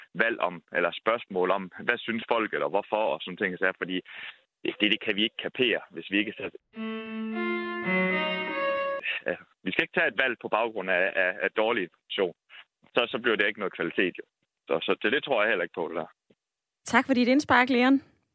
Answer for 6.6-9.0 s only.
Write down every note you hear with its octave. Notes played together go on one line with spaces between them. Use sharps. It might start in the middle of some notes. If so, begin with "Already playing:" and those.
A3
F4
F#3
D#4
C#5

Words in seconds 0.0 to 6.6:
valg om, eller spørgsmål om, hvad synes folk, eller hvorfor, og sådan ting. Så fordi det, det kan vi ikke kapere, hvis vi ikke...